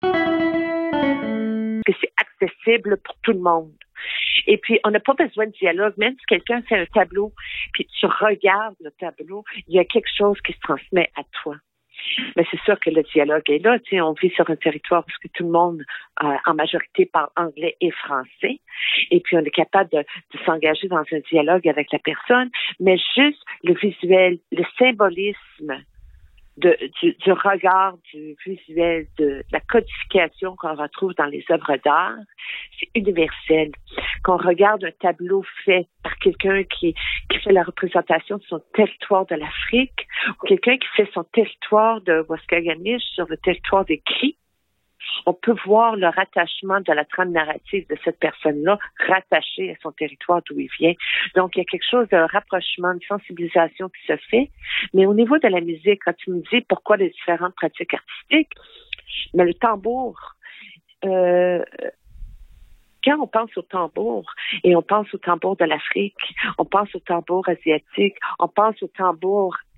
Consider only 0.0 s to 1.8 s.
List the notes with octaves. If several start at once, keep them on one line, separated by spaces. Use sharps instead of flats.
F#4
E4
E4
E4
E4
D4
C#4
A3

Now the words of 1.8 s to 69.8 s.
que c'est accessible pour tout le monde. Et puis, on n'a pas besoin de dialogue. Même si quelqu'un fait un tableau, puis tu regardes le tableau, il y a quelque chose qui se transmet à toi. Mais c'est sûr que le dialogue est là. Tu sais, on vit sur un territoire où tout le monde, euh, en majorité, parle anglais et français. Et puis, on est capable de, de s'engager dans un dialogue avec la personne. Mais juste le visuel, le symbolisme de, du, du, regard, du visuel, de, la codification qu'on retrouve dans les œuvres d'art, c'est universel. Qu'on regarde un tableau fait par quelqu'un qui, qui fait la représentation de son territoire de l'Afrique, ou quelqu'un qui fait son territoire de Waskaganish sur le territoire des Cris, on peut voir le rattachement de la trame narrative de cette personne-là rattachée à son territoire d'où il vient. Donc, il y a quelque chose de rapprochement, de sensibilisation qui se fait. Mais au niveau de la musique, quand tu me dis pourquoi les différentes pratiques artistiques, mais le tambour, euh, quand on pense au tambour et on pense au tambour de l'Afrique, on pense au tambour asiatique, on pense au tambour